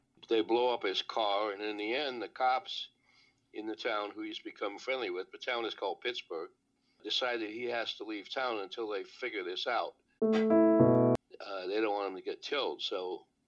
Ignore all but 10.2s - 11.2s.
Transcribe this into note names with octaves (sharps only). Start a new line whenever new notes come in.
A3
E4
B2